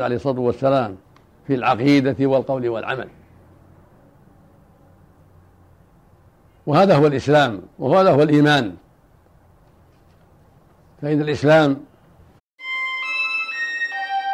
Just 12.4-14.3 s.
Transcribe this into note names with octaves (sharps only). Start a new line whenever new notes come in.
C6
E6
A#6
G5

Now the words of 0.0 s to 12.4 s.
عليه الصلاة والسلام في العقيدة والقول والعمل. وهذا هو الإسلام وهذا هو الإيمان. فإن الإسلام